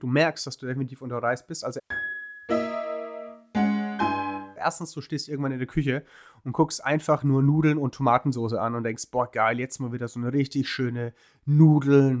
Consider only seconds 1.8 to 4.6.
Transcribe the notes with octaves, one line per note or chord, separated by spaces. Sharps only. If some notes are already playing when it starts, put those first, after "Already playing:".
G#6
A#3 E4 D#5 E5
G#3 C#4 F#5
G2 E4 G#5 C6 G6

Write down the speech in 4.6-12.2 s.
erstens, du stehst irgendwann in der Küche und guckst einfach nur Nudeln und Tomatensoße an und denkst, boah, geil, jetzt mal wieder so eine richtig schöne Nudeln